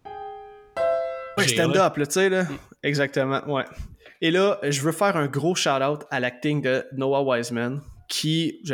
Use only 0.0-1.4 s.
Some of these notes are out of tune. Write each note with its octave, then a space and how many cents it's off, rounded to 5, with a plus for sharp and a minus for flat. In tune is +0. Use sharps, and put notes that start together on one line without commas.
G#4 +0 G5 +0
C5 +0 E5 +15